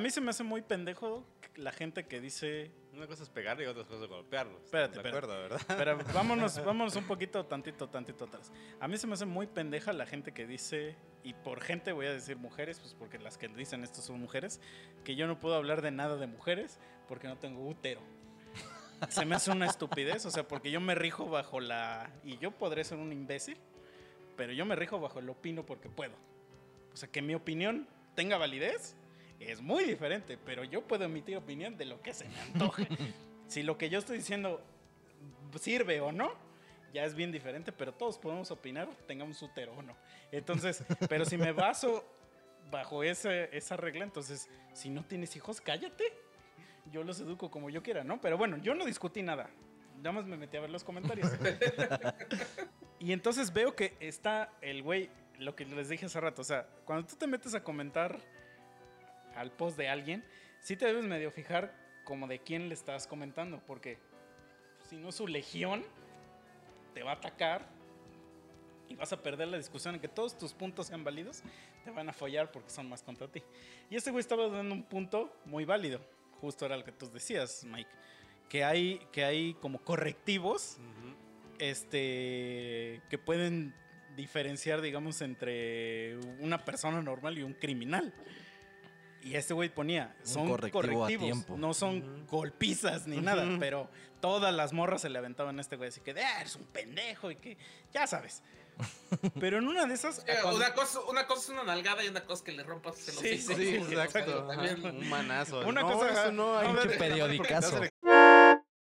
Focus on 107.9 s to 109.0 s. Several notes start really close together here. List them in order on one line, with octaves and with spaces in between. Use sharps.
F4 A#4 C#5 D4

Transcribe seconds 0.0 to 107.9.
mí se me hace muy pendejo la gente que dice Una cosa es pegarle y otra cosa es golpearlo. Espérate, ¿De acuerdo, verdad? Pero vámonos, vámonos un poquito, tantito, tantito atrás. A mí se me hace muy pendeja la gente que dice, y por gente voy a decir mujeres, pues porque las que dicen esto son mujeres, que yo no puedo hablar de nada de mujeres porque no tengo útero. Se me hace una estupidez, o sea, porque yo me rijo bajo la... Y yo podré ser un imbécil, pero yo me rijo bajo el opino porque puedo. O sea, que mi opinión tenga validez es muy diferente, pero yo puedo emitir opinión de lo que se me antoje. si lo que yo estoy diciendo sirve o no, ya es bien diferente, pero todos podemos opinar, tengamos útero o no. Entonces, pero si me baso bajo ese, esa regla, entonces, si no tienes hijos, cállate. Yo los educo como yo quiera, ¿no? Pero bueno, yo no discutí nada. Nada más me metí a ver los comentarios. y entonces veo que está el güey, lo que les dije hace rato, o sea, cuando tú te metes a comentar al post de alguien, sí te debes medio fijar como de quién le estás comentando, porque si no su legión te va a atacar y vas a perder la discusión en que todos tus puntos sean válidos, te van a follar porque son más contra ti. Y este güey estaba dando un punto muy válido, justo era lo que tú decías, Mike, que hay, que hay como correctivos este, que pueden diferenciar, digamos, entre una persona normal y un criminal. Y este güey ponía, son correctivos, no son golpizas ni nada, pero todas las morras se le aventaban a este güey, así que, ah, eres un pendejo y que, ya sabes. Pero en una de esas... una, cosa, una cosa es una nalgada y una cosa es que le rompas el sí, sí, sí, exacto. un manazo. Una cosa, no, hay un periodicazo.